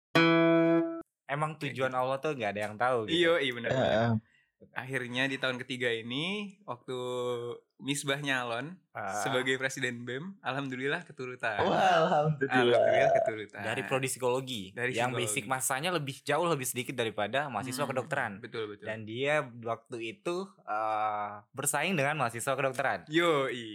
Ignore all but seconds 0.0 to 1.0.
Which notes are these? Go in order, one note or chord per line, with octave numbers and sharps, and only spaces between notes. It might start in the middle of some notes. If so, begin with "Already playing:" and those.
E3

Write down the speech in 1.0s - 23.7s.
Emang tujuan Allah tuh nggak ada yang tahu gitu. Iya, iya benar. eh, eh. Akhirnya di tahun ketiga ini waktu Misbah nyalon Ah. sebagai presiden BEM, alhamdulillah keturutan. Wah, alhamdulillah. Alhamdulillah keturutan. dari prodi psikologi Dari yang psikologi. basic masanya lebih jauh lebih sedikit daripada mahasiswa Hmm, kedokteran Betul betul. dan dia waktu itu eh, bersaing dengan mahasiswa kedokteran Yo,